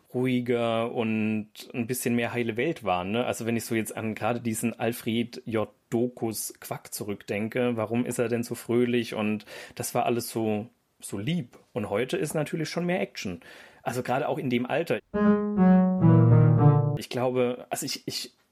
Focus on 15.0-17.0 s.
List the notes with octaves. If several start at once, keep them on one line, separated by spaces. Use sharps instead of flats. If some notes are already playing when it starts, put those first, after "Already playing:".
G#3
F#3
A#2 E3
D#3
D3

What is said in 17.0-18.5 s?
Ich glaube, also ich, ich,